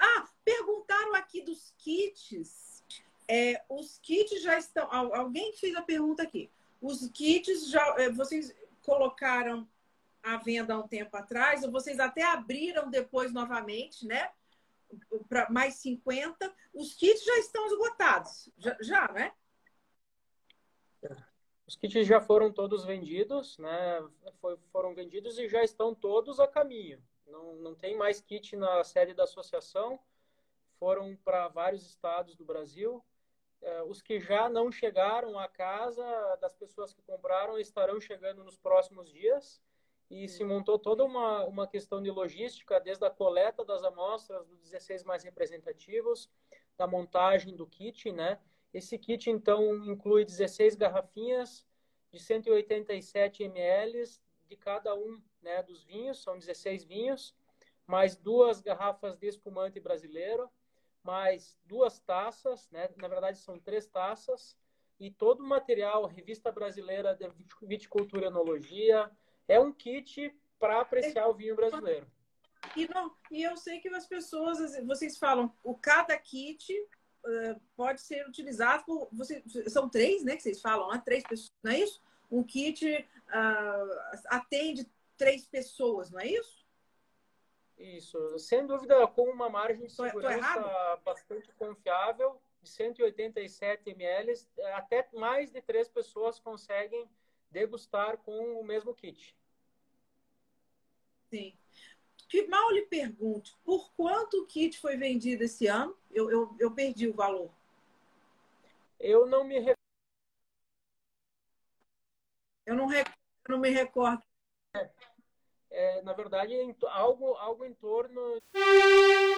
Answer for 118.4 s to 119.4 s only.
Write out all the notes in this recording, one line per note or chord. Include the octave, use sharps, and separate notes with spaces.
G4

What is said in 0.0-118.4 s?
Ah, perguntaram aqui dos kits. É, os kits já estão. Alguém fez a pergunta aqui. Os kits já. É, vocês colocaram à venda há um tempo atrás, ou vocês até abriram depois novamente, né? Para mais 50. Os kits já estão esgotados, já, já né? Os kits já foram todos vendidos, né? Foi, foram vendidos e já estão todos a caminho. Não, não tem mais kit na sede da associação. Foram para vários estados do Brasil. É, os que já não chegaram à casa das pessoas que compraram estarão chegando nos próximos dias. e se montou toda uma, uma questão de logística, desde a coleta das amostras dos 16 mais representativos, da montagem do kit, né? Esse kit, então, inclui 16 garrafinhas de 187 ml de cada um né, dos vinhos, são 16 vinhos, mais duas garrafas de espumante brasileiro, mais duas taças, né? na verdade são três taças, e todo o material, revista brasileira de viticultura e enologia, é um kit para apreciar o vinho brasileiro. E, não, e eu sei que as pessoas, vocês falam, o cada kit uh, pode ser utilizado por. Você, são três, né? Que vocês falam, né? Três pessoas, não é isso? Um kit uh, atende três pessoas, não é isso? Isso, sem dúvida, com uma margem de segurança bastante confiável, de 187 ml, até mais de três pessoas conseguem degustar com o mesmo kit. Sim. Que mal lhe pergunte, por quanto o kit foi vendido esse ano? Eu, eu, eu perdi o valor. Eu não me eu não, eu não me recordo. É, é, na verdade, algo, algo em torno